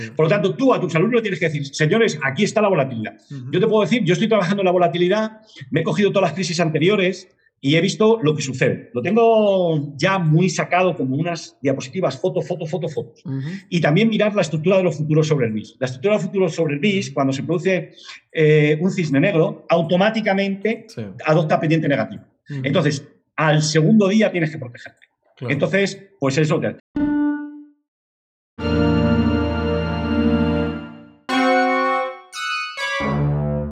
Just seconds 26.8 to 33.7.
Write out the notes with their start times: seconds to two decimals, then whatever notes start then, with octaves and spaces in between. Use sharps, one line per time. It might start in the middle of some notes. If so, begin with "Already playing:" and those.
26.96 D4
28.58 E2 A2 A#3 D4 F6
31.29 C4 F#4 C#6
32.33 D#6 E6 F#6 C#7
32.77 C#5 B5 D6
33.00 D2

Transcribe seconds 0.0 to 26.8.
Por lo tanto, tú a tus alumnos tienes que decir, señores, aquí está la volatilidad. Yo te puedo decir, yo estoy trabajando en la volatilidad, me he cogido todas las crisis anteriores, y he visto lo que sucede. Lo tengo ya muy sacado como unas diapositivas, foto, foto, foto, fotos. Y también mirar la estructura de los futuros sobre el BIS. La estructura de los futuros sobre el BIS, cuando se produce eh, un cisne negro, automáticamente adopta pendiente negativo. Entonces, al segundo día tienes que protegerte. Entonces, pues eso.